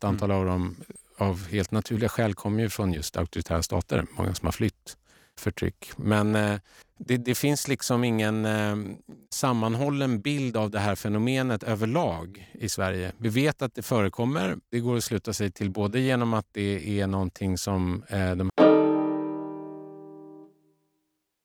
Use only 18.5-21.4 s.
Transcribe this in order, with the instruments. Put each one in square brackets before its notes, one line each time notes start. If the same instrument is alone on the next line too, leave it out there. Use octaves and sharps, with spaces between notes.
[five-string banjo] D#3 G3 D#4 A4